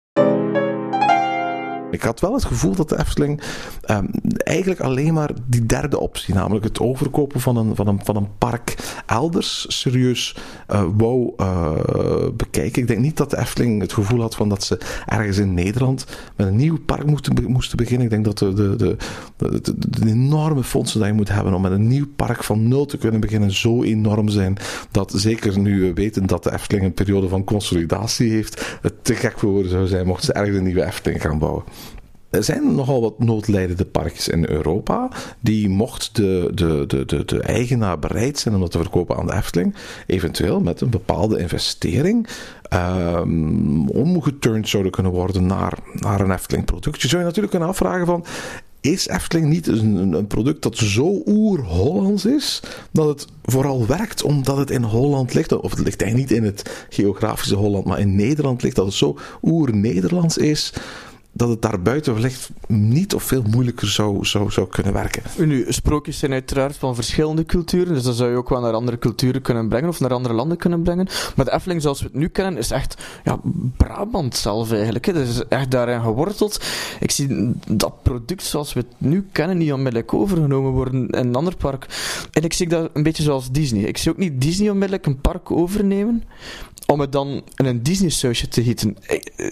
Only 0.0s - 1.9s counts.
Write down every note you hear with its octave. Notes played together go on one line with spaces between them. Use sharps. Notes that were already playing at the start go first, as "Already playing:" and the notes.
C3 E3 G#3 C4 D5
C#5
G5
G#5
F5 G5